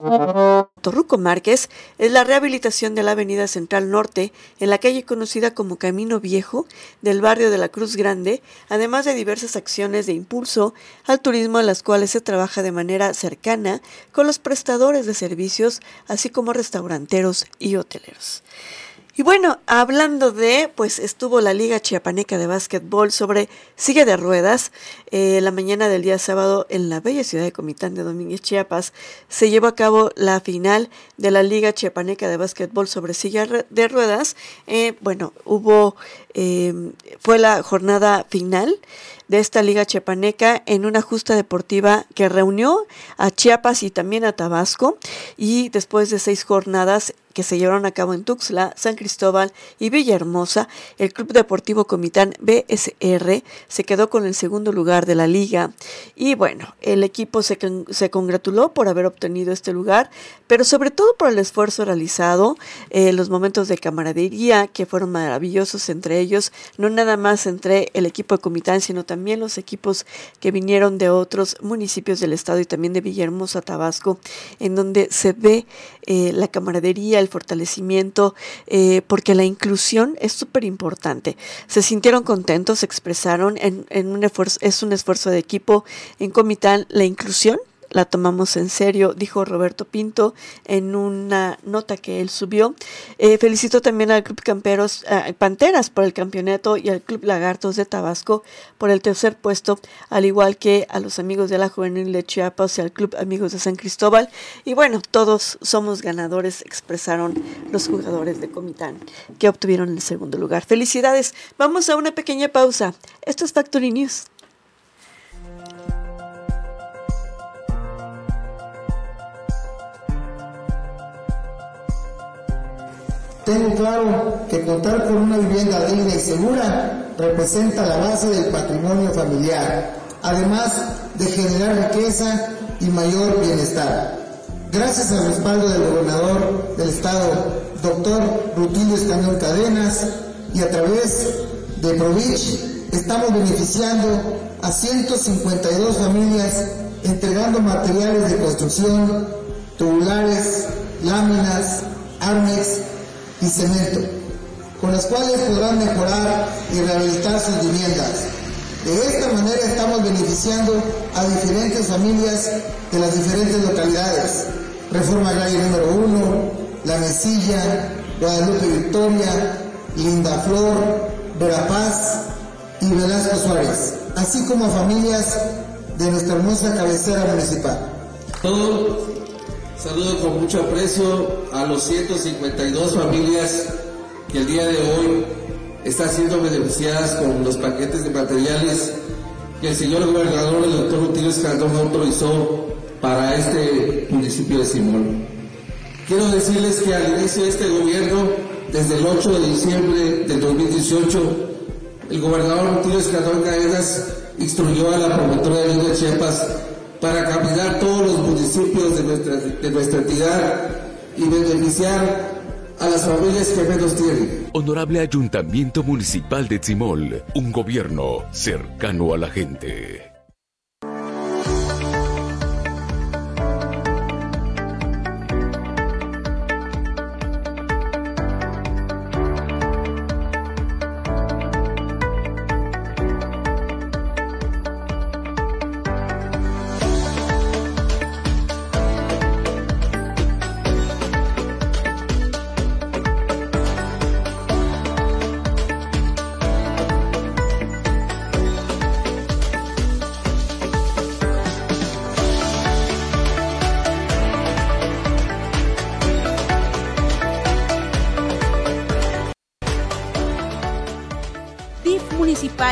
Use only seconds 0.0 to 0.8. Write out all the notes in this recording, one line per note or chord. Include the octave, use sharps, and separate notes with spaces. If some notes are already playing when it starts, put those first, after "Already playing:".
D#3
A#3
D3
F#3
G3